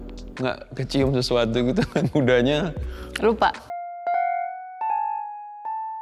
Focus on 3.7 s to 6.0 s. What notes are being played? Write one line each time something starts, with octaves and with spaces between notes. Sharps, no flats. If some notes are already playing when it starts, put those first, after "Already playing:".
Already playing: F5
F5
F#5
A5
G#5
A5